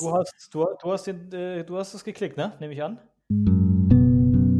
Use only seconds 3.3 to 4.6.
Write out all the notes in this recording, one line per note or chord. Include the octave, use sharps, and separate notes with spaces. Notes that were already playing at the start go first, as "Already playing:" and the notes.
Already playing: G#2 G#3
F#2
F#1 B2 B3
F#2